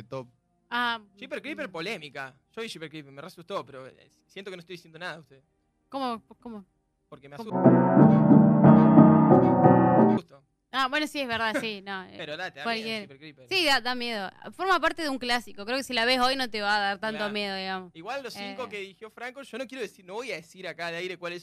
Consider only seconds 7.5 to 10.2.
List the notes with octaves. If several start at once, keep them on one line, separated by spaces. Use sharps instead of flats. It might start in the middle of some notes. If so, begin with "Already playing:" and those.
Already playing: C3 F#3 B3 E4 A4
C3 F#3 B3 E4 A4
G2 D#3 A3
G2 D#3 A3
F#2 D#3 A3 D#4
F#2 D#3 A3 D#4
E2 B2 F#3 C4
E2 B2 F#3 C4
A3 D#4 G4